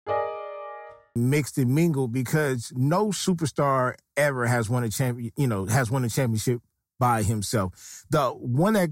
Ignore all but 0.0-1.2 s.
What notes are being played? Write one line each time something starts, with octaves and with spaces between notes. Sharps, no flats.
G#4 A#4 D5 D#5 G#5